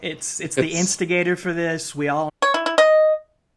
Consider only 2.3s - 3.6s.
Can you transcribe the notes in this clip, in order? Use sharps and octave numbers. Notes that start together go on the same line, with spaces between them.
C#5
E4
E4
D#5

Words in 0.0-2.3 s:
it's it's, the instigator for this. We all